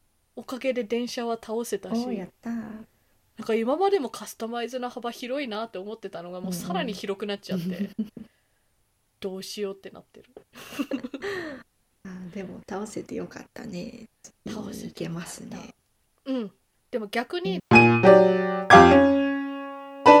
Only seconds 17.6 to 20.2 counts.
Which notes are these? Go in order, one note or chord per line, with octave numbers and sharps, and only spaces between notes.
A#2 G#5 D#7
F#3 G4 D5
F2 G4 F5 G5 D6 G#6
C#4
D4 B4 A5 B5